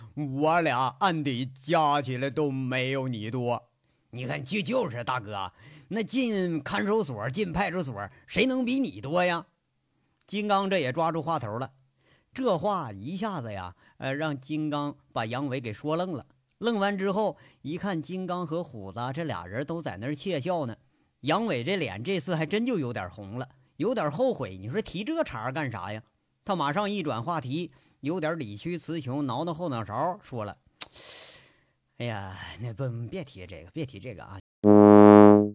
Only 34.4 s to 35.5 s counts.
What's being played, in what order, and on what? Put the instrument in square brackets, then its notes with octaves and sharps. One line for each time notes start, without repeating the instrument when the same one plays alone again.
[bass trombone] G#2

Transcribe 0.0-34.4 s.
我俩案底加起来都没有你多。你看，就就是大哥，那进看守所、进派出所，谁能比你多呀？”金刚这也抓住话头了。这话一下子呀，呃，让金刚把杨伟给说愣了。愣完之后，一看金刚和虎子这俩人都在那儿窃笑呢，杨伟这脸这次还真就有点红了，有点后悔。你说提这茬干啥呀？他马上一转话题，有点理屈词穷，挠挠后脑勺，说了：“哎呀，那不别提这个，别提这个啊！